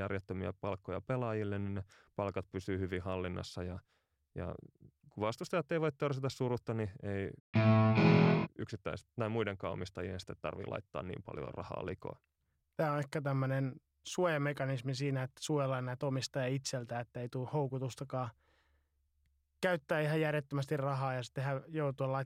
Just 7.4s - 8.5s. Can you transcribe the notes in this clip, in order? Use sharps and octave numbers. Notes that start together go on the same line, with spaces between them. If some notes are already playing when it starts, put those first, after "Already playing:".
A2
E3 G#3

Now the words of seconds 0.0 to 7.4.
järjettömiä palkkoja pelaajille, niin ne palkat pysyy hyvin hallinnassa ja, ja kun vastustajat ei voi törsätä surutta, niin ei